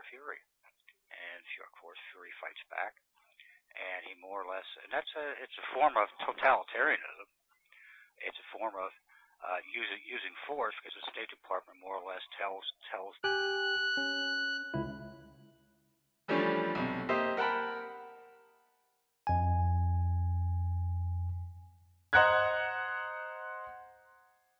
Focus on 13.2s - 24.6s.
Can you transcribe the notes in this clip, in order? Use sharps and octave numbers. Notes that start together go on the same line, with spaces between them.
G4 G5 G#5 F#6
C#4
C#2 E4
E3 F3 G3 A3 C#4 D4
B1 C3
A#3 G4 C5 D#5 E5
A#4 F#5 G5 A5 B5
F2 G#5
C5 D#5 F#5 A#5 F#6 G#6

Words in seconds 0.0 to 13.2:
Fury and of course Fury fights back, and he more or less, and that's a, it's a form of totalitarianism. It's a form of uh, using using force because the State Department more or less tells tells